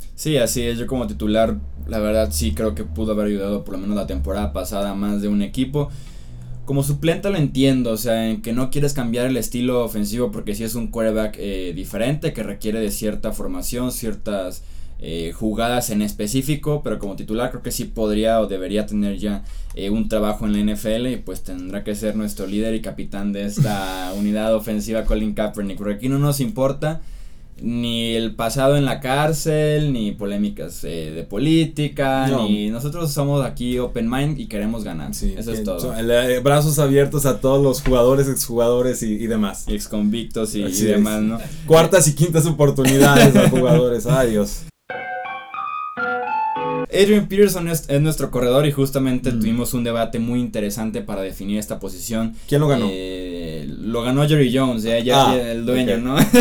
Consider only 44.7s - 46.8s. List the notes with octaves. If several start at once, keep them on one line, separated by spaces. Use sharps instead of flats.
C5 F#5
G5 C#6
D6 D#6
B3 F#5 F6
G#5 A5
D#3 C4 G#4 B4 C#6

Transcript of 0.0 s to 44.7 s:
Sí, así es. Yo como titular, la verdad sí creo que pudo haber ayudado por lo menos la temporada pasada más de un equipo. Como suplente lo entiendo, o sea, en que no quieres cambiar el estilo ofensivo porque si es un quarterback eh, diferente que requiere de cierta formación, ciertas eh, jugadas en específico, pero como titular creo que sí podría o debería tener ya eh, un trabajo en la NFL y pues tendrá que ser nuestro líder y capitán de esta unidad ofensiva Colin Kaepernick, porque aquí no nos importa ni el pasado en la cárcel, ni polémicas eh, de política, ni nosotros somos aquí open mind y queremos ganar. Eso es todo. Eh, brazos abiertos a todos los jugadores, exjugadores y, y demás. Y exconvictos y, y demás, ¿no? Cuartas y quintas oportunidades a jugadores, adiós.